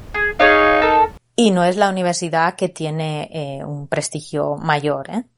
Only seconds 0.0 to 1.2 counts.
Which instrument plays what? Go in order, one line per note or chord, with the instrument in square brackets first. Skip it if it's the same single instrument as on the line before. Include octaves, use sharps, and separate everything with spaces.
[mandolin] G#4
[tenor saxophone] D#4 [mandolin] G#4 C#5 F5
[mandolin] A4 A#4 A5